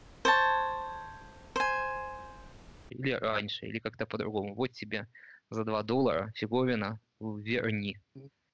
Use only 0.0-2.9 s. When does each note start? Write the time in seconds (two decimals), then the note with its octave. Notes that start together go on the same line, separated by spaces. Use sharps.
0.25 C5 C#5 A5
1.56 C5 G#5